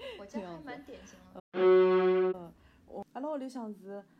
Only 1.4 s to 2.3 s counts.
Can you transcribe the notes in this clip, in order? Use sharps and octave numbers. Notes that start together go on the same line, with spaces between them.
F#3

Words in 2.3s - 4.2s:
嗯。阿拉屋里向是